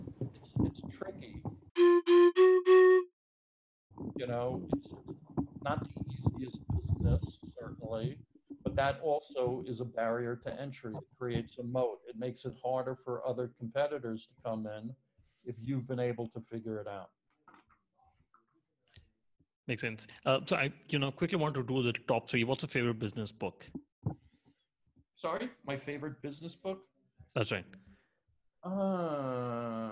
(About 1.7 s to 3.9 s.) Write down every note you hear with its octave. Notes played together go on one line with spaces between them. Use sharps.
F4
F4
F#4
F#4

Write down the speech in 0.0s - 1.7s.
it's, it's tricky,